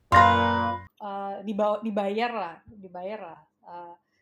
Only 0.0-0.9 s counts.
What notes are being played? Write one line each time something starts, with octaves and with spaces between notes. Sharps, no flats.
F#2 A#2 B4 F5 C6 A#6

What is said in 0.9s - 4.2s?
uh, dibawa dibayar lah dibayar lah uh,